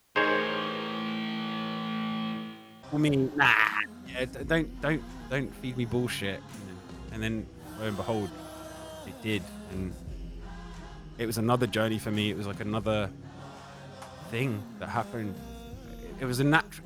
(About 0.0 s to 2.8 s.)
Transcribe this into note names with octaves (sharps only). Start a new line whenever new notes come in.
A2 E3 D#4 G#4 A#4 C5 C#5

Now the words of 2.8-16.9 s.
I mean, nah, yeah, don't don't don't feed me bullshit. And then lo and behold, it did, and it was another journey for me. It was like another thing that happened. It, was a natural.